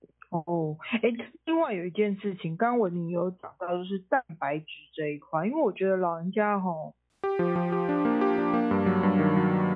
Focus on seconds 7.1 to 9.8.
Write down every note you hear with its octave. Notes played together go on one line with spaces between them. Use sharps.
G4
F3
F3
G4
D4
A#3
G4
D4
A#3
G2
F#3
G2
D#3
F#3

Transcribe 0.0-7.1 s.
哦，哎，另外有一件事情，刚刚我你有讲到就是蛋白质这一块，因为我觉得老人家吼